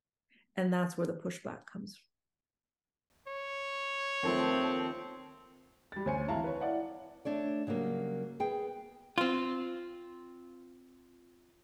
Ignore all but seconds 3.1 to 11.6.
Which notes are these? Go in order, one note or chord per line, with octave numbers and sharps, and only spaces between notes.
C#5
D#2 F3 A3 C4
G3 A6
D2 C#4 C5 G#5 C#7
G#1 E3 E4 F5 A5 A#5
B4 C#5
E4 D5 F5 F#5
A3 D4 C#5 D5
C#3 F#3 G3 A#3
B3 G#4 G5
C4 F4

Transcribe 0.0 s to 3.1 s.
And that's where the pushback comes from.